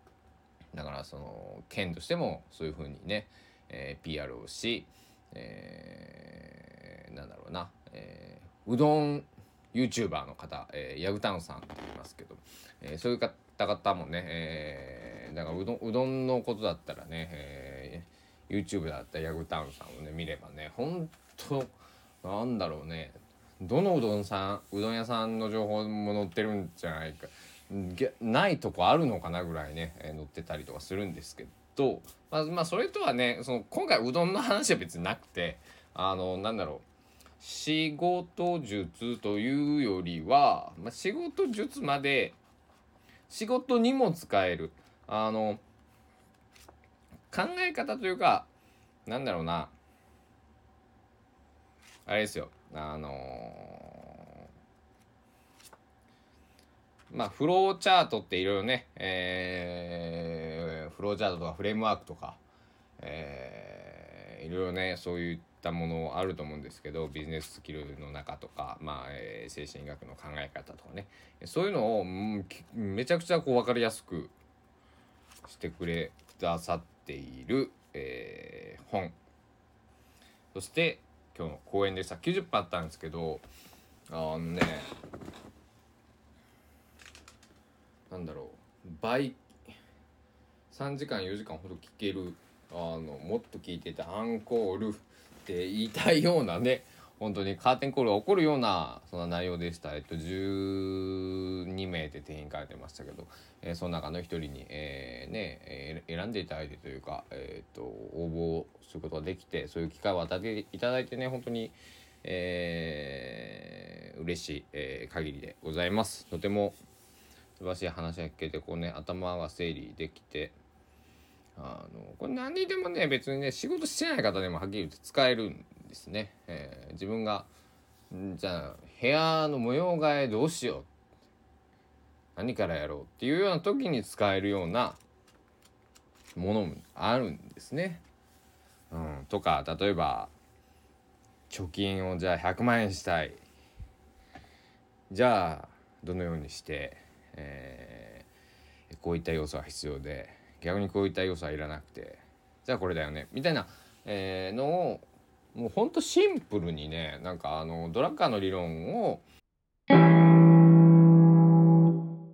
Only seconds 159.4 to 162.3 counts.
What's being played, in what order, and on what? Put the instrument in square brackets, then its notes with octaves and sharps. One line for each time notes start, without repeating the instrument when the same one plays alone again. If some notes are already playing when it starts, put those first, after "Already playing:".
[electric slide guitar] E3 G3 C#4